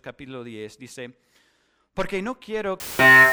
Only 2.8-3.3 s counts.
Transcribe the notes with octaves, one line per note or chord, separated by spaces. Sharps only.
C3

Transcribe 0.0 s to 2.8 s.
capítulo 10, dice, porque no quiero